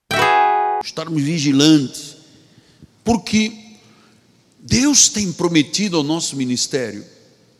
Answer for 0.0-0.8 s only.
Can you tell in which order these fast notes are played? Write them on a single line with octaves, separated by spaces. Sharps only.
G5 E5 F#4 B4 G#4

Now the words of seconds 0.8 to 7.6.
estarmos vigilantes, porque Deus tem prometido ao nosso ministério